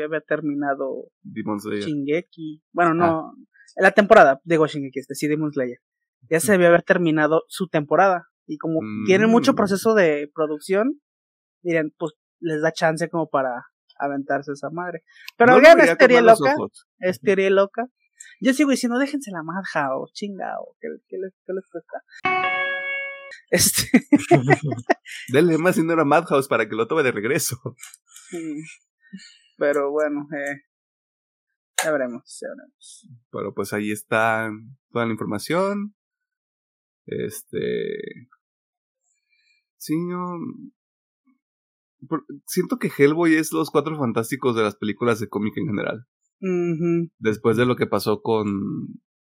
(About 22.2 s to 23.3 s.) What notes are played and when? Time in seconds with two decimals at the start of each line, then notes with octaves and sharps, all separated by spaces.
22.25 F#4
22.44 C#5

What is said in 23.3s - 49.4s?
Este, Denle más dinero a Madhouse para que lo tome de regreso. mm, pero bueno, eh, ya veremos, ya veremos. Pero pues ahí está toda la información. Este. Sí, yo. Siento que Hellboy es los cuatro fantásticos de las películas de cómic en general. Después de lo que pasó con